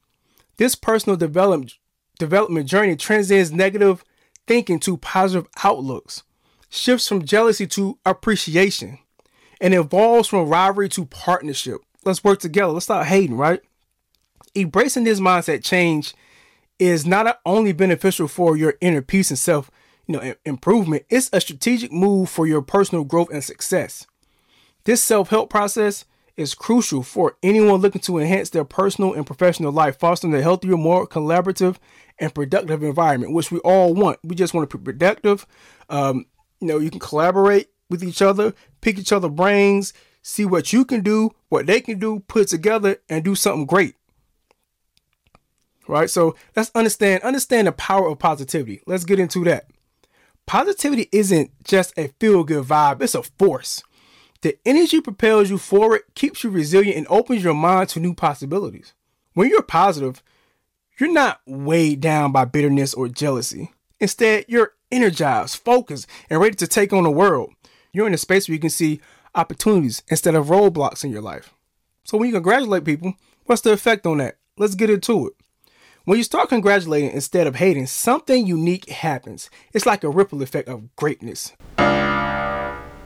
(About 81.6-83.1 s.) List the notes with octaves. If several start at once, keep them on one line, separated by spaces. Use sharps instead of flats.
C#2 D4 F5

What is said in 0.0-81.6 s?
This personal development development journey transcends negative thinking to positive outlooks, shifts from jealousy to appreciation, and evolves from rivalry to partnership. Let's work together. Let's stop hating, right? Embracing this mindset change is not only beneficial for your inner peace and self, you know, improvement, it's a strategic move for your personal growth and success. This self-help process is crucial for anyone looking to enhance their personal and professional life, fostering a healthier, more collaborative, and productive environment, which we all want. We just want to be productive. Um, you know, you can collaborate with each other, pick each other brains, see what you can do, what they can do, put together, and do something great. Right? So let's understand understand the power of positivity. Let's get into that. Positivity isn't just a feel good vibe, it's a force. The energy propels you forward, keeps you resilient, and opens your mind to new possibilities. When you're positive, you're not weighed down by bitterness or jealousy. Instead, you're energized, focused, and ready to take on the world. You're in a space where you can see opportunities instead of roadblocks in your life. So when you congratulate people, what's the effect on that? Let's get into it. When you start congratulating instead of hating, something unique happens. It's like a ripple effect of greatness,